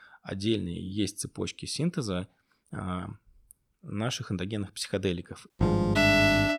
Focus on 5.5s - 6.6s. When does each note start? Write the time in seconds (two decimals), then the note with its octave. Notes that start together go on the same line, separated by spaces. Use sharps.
5.61 G#1 G2 F3 G#3
5.96 D4 E5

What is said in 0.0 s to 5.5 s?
отдельные есть цепочки синтеза э, наших эндогенных психоделиков.